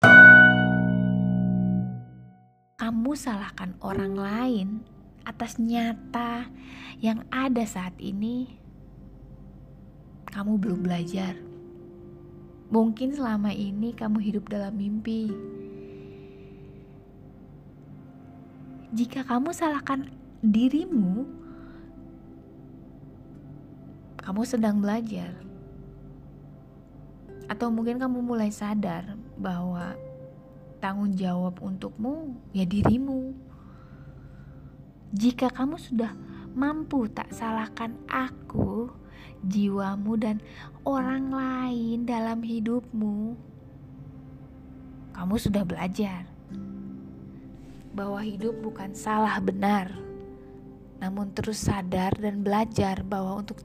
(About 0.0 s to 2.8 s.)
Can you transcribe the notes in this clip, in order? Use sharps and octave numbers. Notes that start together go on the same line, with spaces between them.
B1 F#5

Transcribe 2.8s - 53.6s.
kamu salahkan orang lain atas nyata yang ada saat ini, kamu belum belajar. Mungkin selama ini kamu hidup dalam mimpi. Jika kamu salahkan dirimu kamu sedang belajar, atau mungkin kamu mulai sadar bahwa tanggung jawab untukmu ya dirimu. Jika kamu sudah mampu tak salahkan aku, jiwamu, dan orang lain dalam hidupmu, kamu sudah belajar bahwa hidup bukan salah benar namun terus sadar dan belajar bahwa untuk